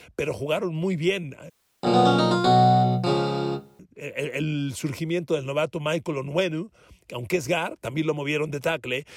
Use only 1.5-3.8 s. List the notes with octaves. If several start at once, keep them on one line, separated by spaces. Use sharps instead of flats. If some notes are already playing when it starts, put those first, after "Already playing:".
B1 A#2 F3
B3
C#4
D#4
F4
B1 B2 F#4
C#2 C#3 F3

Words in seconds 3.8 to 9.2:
El, surgimiento del novato Michael Onwenu, aunque es Gar, también lo movieron de tackle.